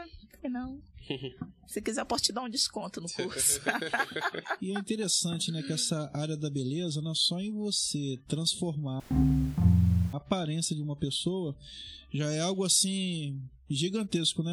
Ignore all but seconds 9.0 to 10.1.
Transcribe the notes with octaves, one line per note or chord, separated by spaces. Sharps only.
C2 D3 C4
F2 A2 F3